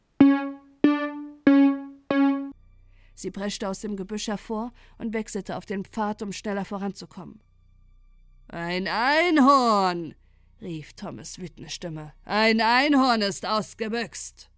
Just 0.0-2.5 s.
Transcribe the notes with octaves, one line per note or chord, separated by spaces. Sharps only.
C#4
D4
C#4
C#4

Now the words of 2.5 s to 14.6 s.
Sie preschte aus dem Gebüsch hervor und wechselte auf den Pfad, um schneller voranzukommen. Ein Einhorn! rief Thomas wütende Stimme. Ein Einhorn ist ausgebüxt.